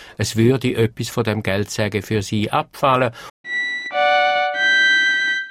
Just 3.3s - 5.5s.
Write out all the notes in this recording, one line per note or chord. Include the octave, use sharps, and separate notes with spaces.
B6
D5 F#5
G6 B6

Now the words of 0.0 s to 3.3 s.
es würde etwas von dem Geldsäge für sie abfallen.